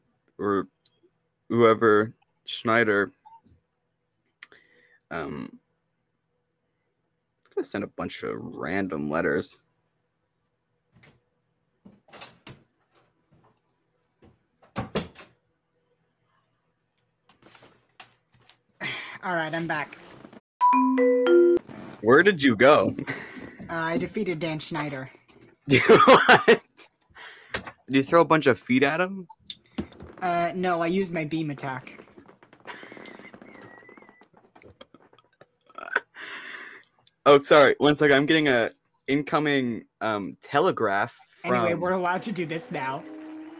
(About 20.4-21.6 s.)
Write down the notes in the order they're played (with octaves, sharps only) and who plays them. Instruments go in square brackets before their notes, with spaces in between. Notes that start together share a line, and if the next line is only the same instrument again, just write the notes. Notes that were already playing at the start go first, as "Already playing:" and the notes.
[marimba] B5
C4
B4
F4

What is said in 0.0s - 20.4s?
or whoever Schneider. Um, I'm gonna send a bunch of random letters. All right, I'm back.